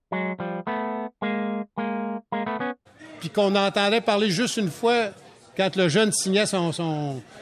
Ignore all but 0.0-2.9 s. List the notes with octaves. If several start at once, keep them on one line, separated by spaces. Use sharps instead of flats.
F#3 G#3
F3 G3
A3 B3
G#3 A#3
G#3 A#3
G#3 A#3
A3 B3
B3 C#4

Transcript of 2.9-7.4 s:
puis qu'on entendait parler juste une fois quand le jeune signait son, son,